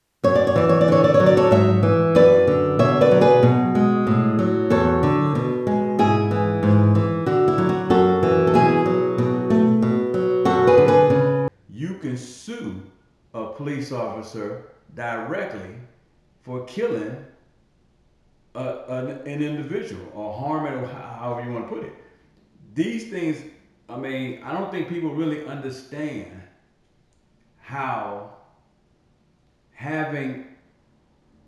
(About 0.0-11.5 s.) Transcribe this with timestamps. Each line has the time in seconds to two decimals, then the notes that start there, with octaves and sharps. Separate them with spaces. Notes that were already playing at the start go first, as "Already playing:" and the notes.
0.24 F#2 C#5
0.35 D5
0.47 C#5
0.56 E3 D5
0.69 C#5
0.81 D5
0.88 D3 C#5
1.04 D5
1.14 C#5
1.20 F#3
1.26 D5
1.37 A4 C#5
1.51 G#2 C#5 E5
1.83 E3
2.15 F#2 B4 D5
2.47 D3
2.79 B2 C#5 E5
3.01 B4 D5
3.11 F#3
3.21 G#4 B4
3.43 B2
3.75 G#3
4.07 A2
4.39 F#3
4.70 E2 A4 C#5
5.03 D3
5.35 B2
5.67 G#3
5.99 G#2 E4 G#4
6.31 E3
6.63 G#2
6.95 E3
7.26 D3 F#4
7.48 E4
7.58 F#3
7.69 F#4
7.90 F#2 F#4 A4
8.23 E3
8.47 A4
8.54 B2 E4 G#4
8.86 F#3
9.18 B2
9.50 A3
9.82 B2
10.14 F#3
10.45 F#2 F#4 A4
10.67 G#4 B4
10.78 D3
10.88 G#4 B4
11.10 C#3